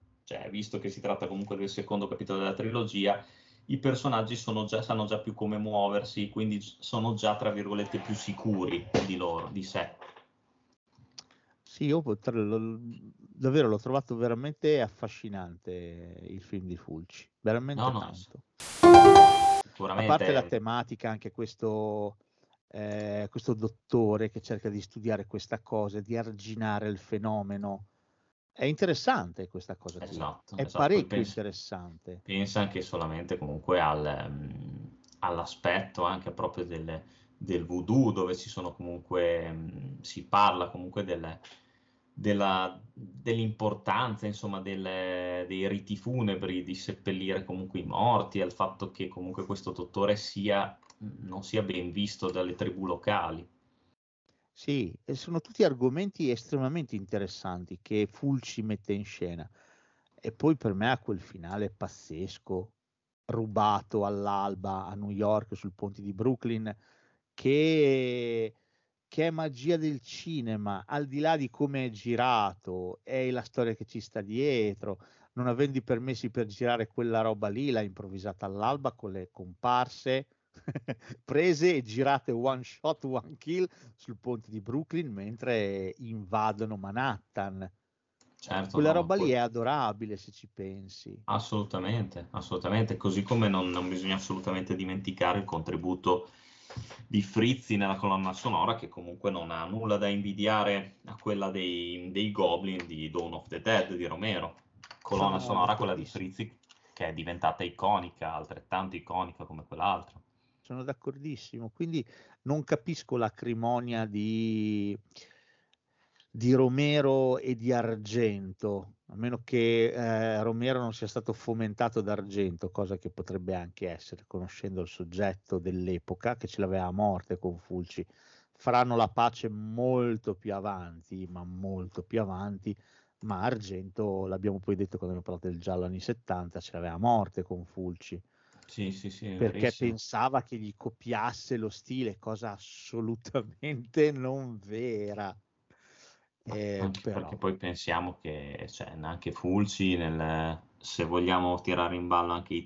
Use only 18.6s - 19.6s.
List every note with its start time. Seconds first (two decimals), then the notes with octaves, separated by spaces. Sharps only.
18.83 F4
18.94 G5
19.05 G4
19.15 G5